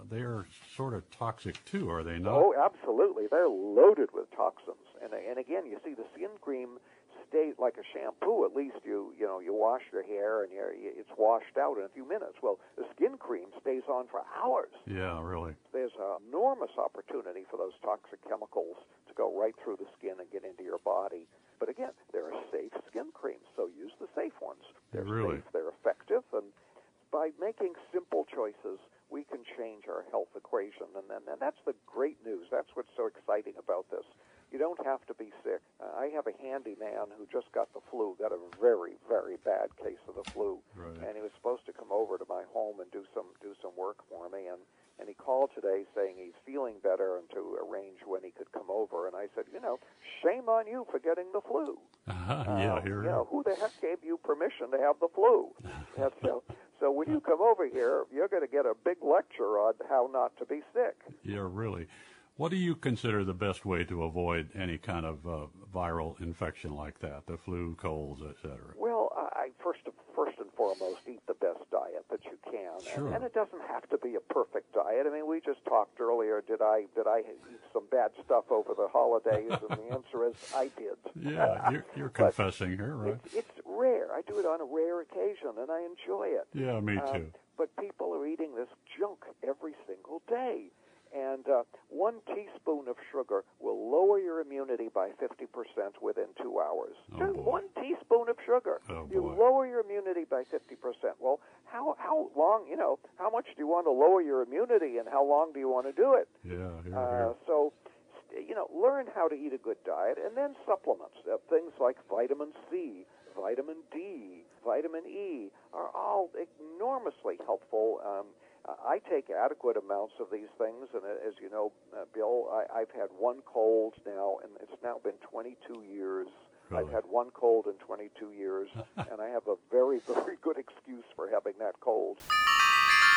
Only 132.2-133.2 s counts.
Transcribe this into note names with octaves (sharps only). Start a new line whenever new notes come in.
D#6 A6 D7
C#6 D6 E6 A#6 F7 F#7
C#6 D6 G6 B6 D#7
B6
G#6 A6 C7 D7 D#7 F#7
C#6 E6 F6 G6 A6